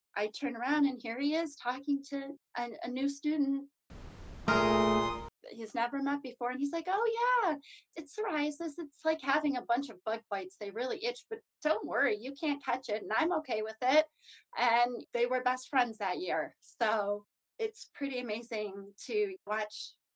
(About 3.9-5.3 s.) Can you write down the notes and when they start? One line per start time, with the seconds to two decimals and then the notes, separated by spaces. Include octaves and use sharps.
4.48 A#2 A3 G#4 A#4 C6 D#6